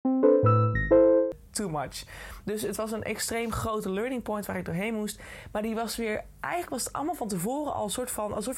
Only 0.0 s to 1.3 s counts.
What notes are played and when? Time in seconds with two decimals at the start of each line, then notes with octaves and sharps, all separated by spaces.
0.05 C4
0.23 D4 A4 B4 C5
0.43 A2 B4 E6
0.74 G#1 A#6
0.91 E4 A4 C5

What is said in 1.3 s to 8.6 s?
too much. Dus het was een extreem grote learning point waar ik doorheen moest. Maar die was weer, eigenlijk was het allemaal van tevoren al een soort van, alsof